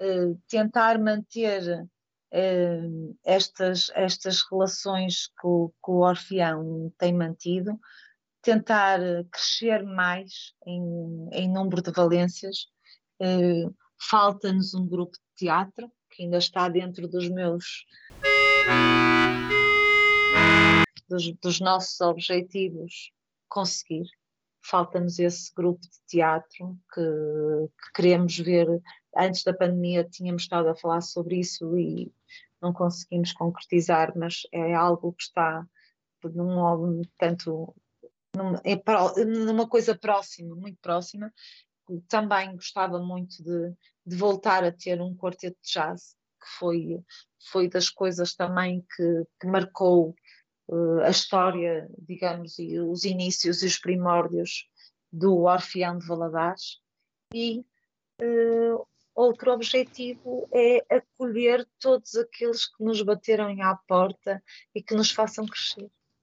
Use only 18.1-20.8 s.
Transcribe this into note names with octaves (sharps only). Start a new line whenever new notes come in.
G#4 C#5
B2 B3 E4
G#4
F#2 E3 G#3 E4